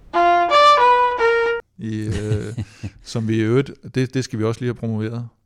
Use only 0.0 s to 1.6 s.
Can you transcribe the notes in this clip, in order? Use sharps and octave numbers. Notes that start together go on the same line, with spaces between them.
F4
D5
B4
A#4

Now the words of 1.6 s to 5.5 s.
i, øh, som vi i øvrigt, det, det skal vi også lige have promoveret.